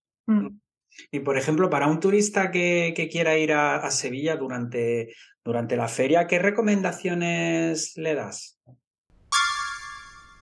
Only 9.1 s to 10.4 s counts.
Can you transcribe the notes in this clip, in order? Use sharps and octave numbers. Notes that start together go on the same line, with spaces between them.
C#6 D6 F6 G#6 A6 C7